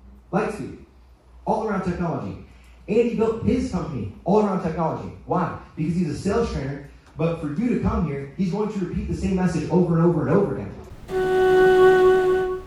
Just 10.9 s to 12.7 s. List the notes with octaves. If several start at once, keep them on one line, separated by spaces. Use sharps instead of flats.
F#4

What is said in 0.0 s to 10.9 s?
Lightspeed, all around technology. Andy built his company all around technology. Why? Because he's a sales trainer, but for you to come here, he's going to repeat the same message over and over and over again.